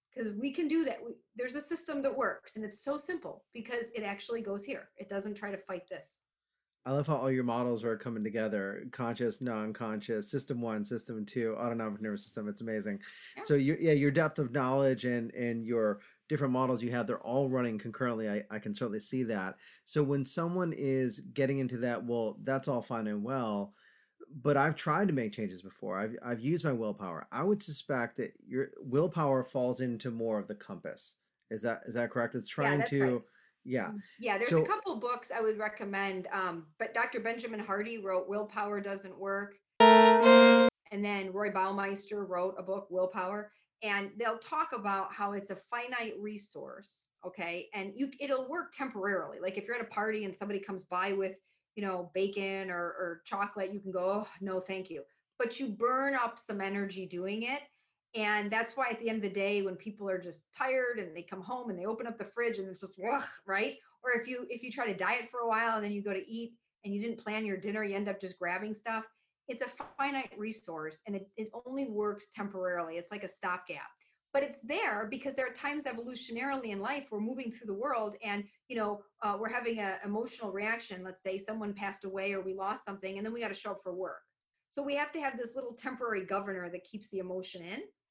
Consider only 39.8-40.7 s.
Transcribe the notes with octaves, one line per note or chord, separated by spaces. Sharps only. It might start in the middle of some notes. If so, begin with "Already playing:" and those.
Already playing: A3 A#4
A#3 C5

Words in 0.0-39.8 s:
because we can do that. We, there's a system that works, and it's so simple because it actually goes here. It doesn't try to fight this. I love how all your models are coming together conscious, non conscious, system one, system two, autonomic nervous system. It's amazing. Yeah. So, you, yeah, your depth of knowledge and, and your different models you have, they're all running concurrently. I, I can certainly see that. So, when someone is getting into that, well, that's all fine and well, but I've tried to make changes before. I've, I've used my willpower. I would suspect that your willpower falls into more of the compass. Is that is that correct? It's trying yeah, to. Right yeah. Mm. Yeah, there's so, a couple books I would recommend. Um, but Dr. Benjamin Hardy wrote Willpower Doesn't Work.